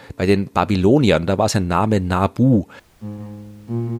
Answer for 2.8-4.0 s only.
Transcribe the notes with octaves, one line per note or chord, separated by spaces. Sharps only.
G#2
A#2